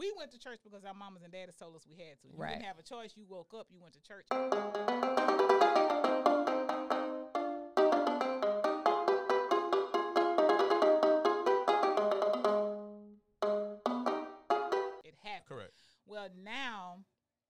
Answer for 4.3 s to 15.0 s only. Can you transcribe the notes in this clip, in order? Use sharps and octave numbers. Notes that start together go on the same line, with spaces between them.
C4
G#3
G#3
B3
C4
C4 D#4
D#4 G4
G4 B4
G4 B4
F4 G#4
D#4 G4
D4 F4
C4 D#4
D4 F4
C4 D#4
C4 D#4
C4 D#4
D4 F4
D#4 G4
D4 F4
B3 D4
C4
G#3
D#4 G4
F4 G#4
G4 B4
G4 B4
F4 G#4
G4 B4
F4 G#4
F4 G#4
D#4 G4
F4 G#4
G4 B4
F4 G#4
D#4 G4
D#4 G4
F4 G#4
G4 B4
F4 G#4
D#4 G4
G#3
G3
G#3
B3
G#3
G#3
B3
D#4 G4
F4 G#4
G4 B4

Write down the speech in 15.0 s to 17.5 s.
It happened. Correct. Well, now